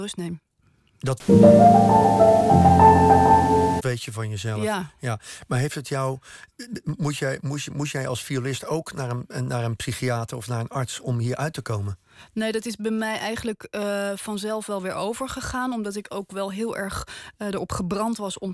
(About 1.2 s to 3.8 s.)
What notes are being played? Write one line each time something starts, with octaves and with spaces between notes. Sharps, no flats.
A2 E3 G3 A#4
D5
F5
G5
A5
G5
E5
F2 C3 F3 G5
G5
A5
G5
G5
A5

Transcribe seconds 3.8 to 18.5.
weet je van jezelf. Ja. ja. Maar heeft het jou. Moet jij, moest, moest jij als violist ook naar een, naar een psychiater of naar een arts om hier uit te komen? Nee, dat is bij mij eigenlijk uh, vanzelf wel weer overgegaan. Omdat ik ook wel heel erg uh, erop gebrand was om